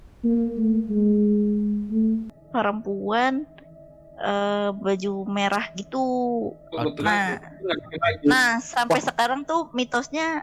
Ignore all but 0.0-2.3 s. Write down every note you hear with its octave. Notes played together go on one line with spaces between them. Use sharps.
A#3
A3
G#3
A3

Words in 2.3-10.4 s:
perempuan eh, baju merah gitu. Nah, nah sampai sekarang tuh mitosnya